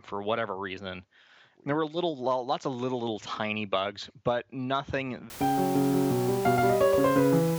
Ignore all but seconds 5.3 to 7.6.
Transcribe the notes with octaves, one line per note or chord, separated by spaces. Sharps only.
C#3 G5
F#3
C#3
F#3
B2
G3
B2 F5
F5
G3
D#5
G3 C#5
C#3 C#5
C5
C#3 B4
E3